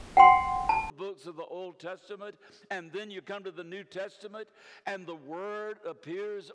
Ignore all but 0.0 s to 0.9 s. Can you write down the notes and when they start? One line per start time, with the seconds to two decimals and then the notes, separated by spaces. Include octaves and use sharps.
0.17 F#5 G5 C6
0.69 A5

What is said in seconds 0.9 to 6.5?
books of the Old Testament. And then you come to the New Testament and the Word appears